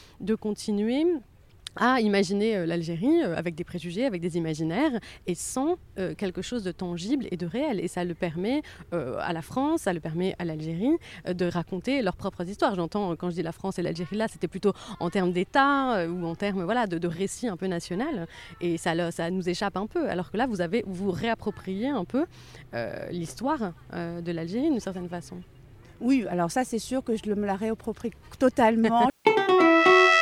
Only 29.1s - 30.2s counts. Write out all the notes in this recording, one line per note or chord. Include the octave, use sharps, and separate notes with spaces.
A4
G4
F#4
E4 E5
F#4